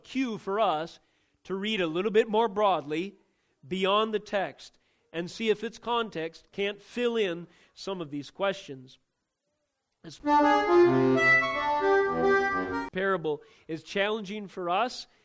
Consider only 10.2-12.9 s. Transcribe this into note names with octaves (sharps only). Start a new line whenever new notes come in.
D4
G#4
F4
C3
E5
C#6
D4
G4
E2
G4
F#2
A#4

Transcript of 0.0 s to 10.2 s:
cue for us to read a little bit more broadly beyond the text and see if its context can't fill in some of these questions. This